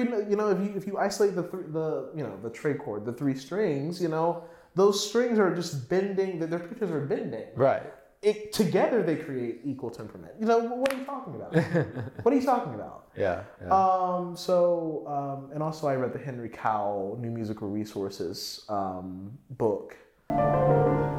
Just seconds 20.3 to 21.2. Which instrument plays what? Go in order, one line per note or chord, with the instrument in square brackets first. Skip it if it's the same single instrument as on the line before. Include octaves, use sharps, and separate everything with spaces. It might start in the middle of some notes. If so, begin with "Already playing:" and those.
Already playing: [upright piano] D3 A3 D4 E5 F5
D5
D3
C5
D3 A#4
D4 A#4